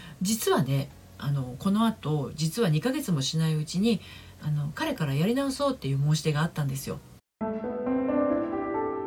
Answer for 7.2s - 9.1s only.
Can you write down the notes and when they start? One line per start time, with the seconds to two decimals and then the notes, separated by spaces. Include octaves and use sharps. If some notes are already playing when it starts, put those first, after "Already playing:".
7.41 A3
7.64 B3
7.86 C4
8.08 D4
8.30 E4
8.52 G4
8.74 A4